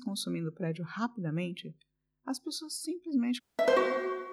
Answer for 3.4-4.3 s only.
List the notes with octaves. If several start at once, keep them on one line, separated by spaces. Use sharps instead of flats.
E5
C5
F#4